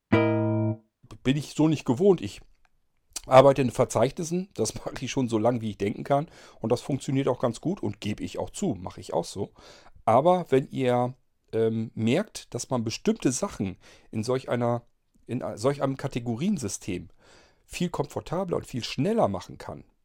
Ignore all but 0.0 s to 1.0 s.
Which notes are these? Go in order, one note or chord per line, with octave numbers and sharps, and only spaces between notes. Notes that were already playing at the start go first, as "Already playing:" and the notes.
A2 E4 A#4 D#5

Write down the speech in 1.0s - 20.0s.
bin ich so nicht gewohnt. Ich arbeite in Verzeichnissen, das mache ich schon so lange, wie ich denken kann. Und das funktioniert auch ganz gut und gebe ich auch zu, mache ich auch so. Aber wenn ihr ähm, merkt, dass man bestimmte Sachen in solch einer, in solch einem Kategoriensystem viel komfortabler und viel schneller machen kann